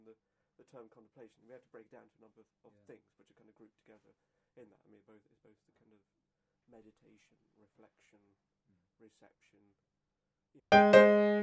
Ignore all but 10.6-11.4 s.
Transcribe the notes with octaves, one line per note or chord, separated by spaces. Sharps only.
G#3 G5
G#3 C5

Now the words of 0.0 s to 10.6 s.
the, the term contemplation, we have to break it down to a number of, of Yeah. things which are kind of grouped together in that. I mean, both it's both the kind of meditation, reflection, Mm. reception, you